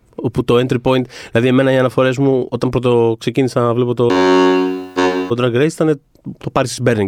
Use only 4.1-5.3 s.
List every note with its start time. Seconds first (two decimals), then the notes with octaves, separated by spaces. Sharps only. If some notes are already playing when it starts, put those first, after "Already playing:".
Already playing: F#2
4.97 F#2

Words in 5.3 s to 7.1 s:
Drag Race ήταν το Paris is Burning.